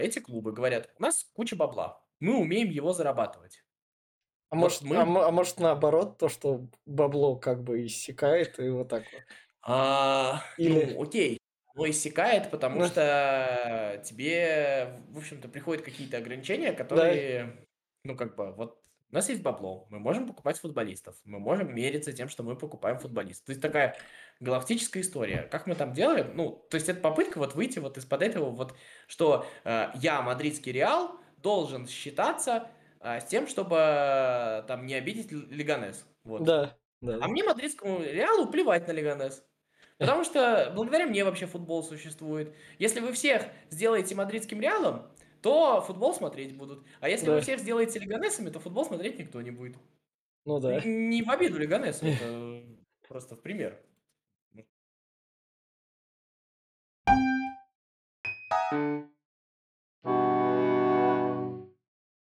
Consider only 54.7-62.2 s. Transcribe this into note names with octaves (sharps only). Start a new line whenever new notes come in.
C4 G5
D#7
E5 F#5 G#5 A#5 D#6
D3
G2 B2 E3 F#4